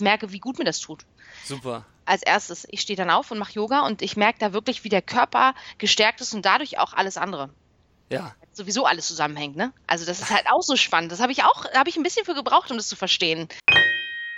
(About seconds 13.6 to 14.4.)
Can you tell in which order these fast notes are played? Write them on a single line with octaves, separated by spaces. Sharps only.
D#7 G7 A#6